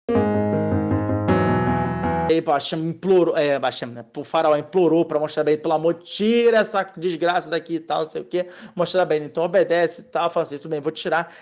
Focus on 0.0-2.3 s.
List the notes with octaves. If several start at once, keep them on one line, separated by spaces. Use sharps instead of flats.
A#3
G#2 G#3
G#2
D#3
G#2
G#2
G#2
E2 F#3
B2
E2
E2
E2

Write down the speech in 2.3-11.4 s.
aí Hashem implorou, é, né, o faraó implorou para mostrar bem, pelo amor, tira essa desgraça daqui e tal, não sei o que, mostrar bem. Então obedece e tal, fala assim, tudo bem, vou tirar.